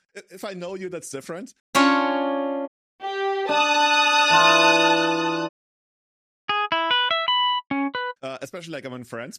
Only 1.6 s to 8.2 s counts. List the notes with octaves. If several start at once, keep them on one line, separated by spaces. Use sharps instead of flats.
C#4 D4 F4 C#5
G4
D4 A5 D#6 F#6
E3 F4
G#4
E4
B4
E5
B5
C#4
B4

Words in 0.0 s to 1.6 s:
if I know you, that's different.